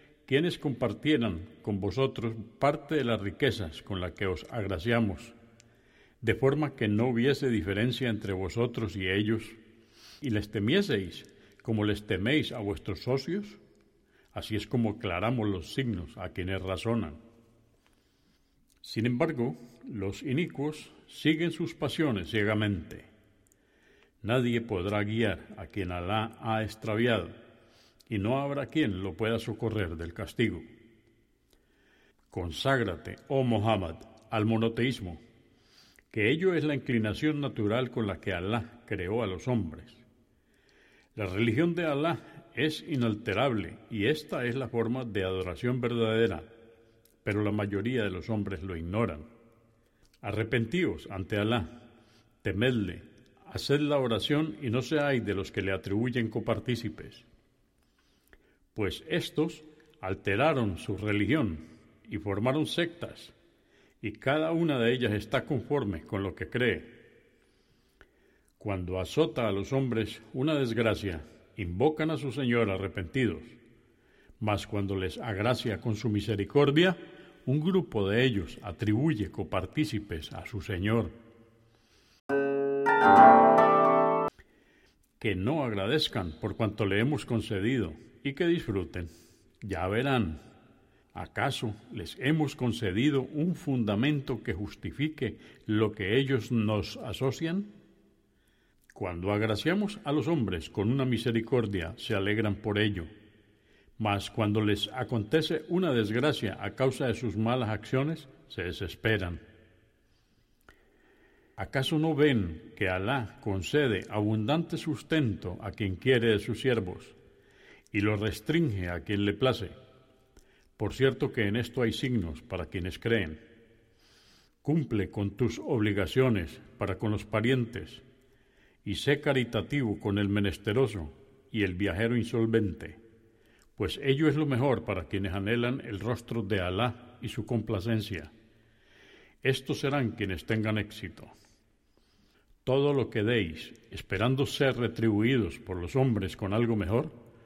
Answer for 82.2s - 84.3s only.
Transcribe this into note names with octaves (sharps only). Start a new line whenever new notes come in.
C#3
A#4 A5
G2 A#2 F5 G5
C3 E3 A3 C4
A4 D5 E5
C#6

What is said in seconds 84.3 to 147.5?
Que no agradezcan por cuanto le hemos concedido y que disfruten. Ya verán ¿Acaso les hemos concedido un fundamento que justifique lo que ellos nos asocian? Cuando agraciamos a los hombres con una misericordia, se alegran por ello. Mas cuando les acontece una desgracia a causa de sus malas acciones, se desesperan. ¿Acaso no ven que Alá concede abundante sustento a quien quiere de sus siervos y lo restringe a quien le place? Por cierto que en esto hay signos para quienes creen. Cumple con tus obligaciones para con los parientes y sé caritativo con el menesteroso y el viajero insolvente, pues ello es lo mejor para quienes anhelan el rostro de Alá y su complacencia. Estos serán quienes tengan éxito. Todo lo que deis, esperando ser retribuidos por los hombres con algo mejor,